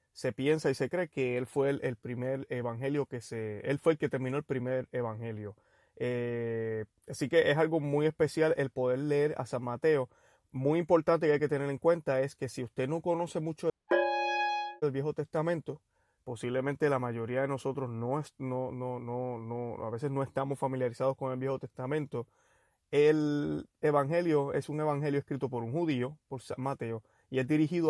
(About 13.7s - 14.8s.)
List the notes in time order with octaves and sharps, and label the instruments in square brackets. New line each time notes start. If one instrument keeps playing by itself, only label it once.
[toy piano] F4 C#5 D5 [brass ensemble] G#5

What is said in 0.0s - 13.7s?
se piensa y se cree que él fue el, primer evangelio que se, él fue el que terminó el primer evangelio. Eh, así que es algo muy especial el poder leer a San Mateo. Muy importante que hay que tener en cuenta es que si usted no conoce mucho